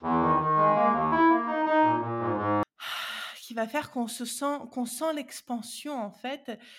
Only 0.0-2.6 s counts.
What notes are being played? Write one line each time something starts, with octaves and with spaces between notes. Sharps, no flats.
E2
D#3
D#3
G#3
A#3
D#2
E4
A#3
D#4
D#4
A#2
A#2
G#2
G#2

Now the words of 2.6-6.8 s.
qui va faire qu'on se sent, qu'on sent l'expansion, en fait.